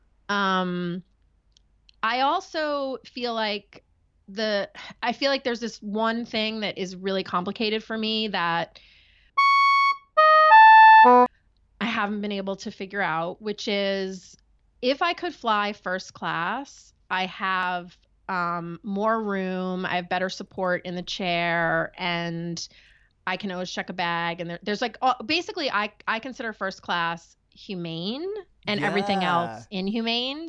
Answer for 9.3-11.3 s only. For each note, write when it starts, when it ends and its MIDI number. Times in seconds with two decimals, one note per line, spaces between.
9.38 9.91 85
10.18 10.50 75
10.51 11.04 81
11.05 11.23 59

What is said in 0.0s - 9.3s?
Um, I also feel like the I feel like there's this one thing that is really complicated for me that